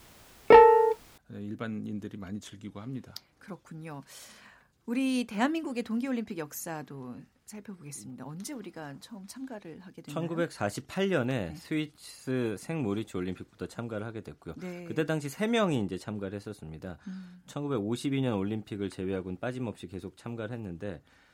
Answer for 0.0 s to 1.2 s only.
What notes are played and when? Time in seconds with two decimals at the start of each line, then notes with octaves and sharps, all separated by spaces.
0.50 A4 A#4 A5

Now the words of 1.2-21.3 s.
일반인들이 많이 즐기고 합니다. 그렇군요. 우리 대한민국의 동계올림픽 역사도 살펴보겠습니다. 언제 우리가 처음 참가를 하게 됐나요? 1948년에 네. 스위스 생모리츠 올림픽부터 참가를 하게 됐고요. 네. 그때 당시 3명이 이제 참가를 했었습니다. 음. 1952년 올림픽을 제외하고는 빠짐없이 계속 참가를 했는데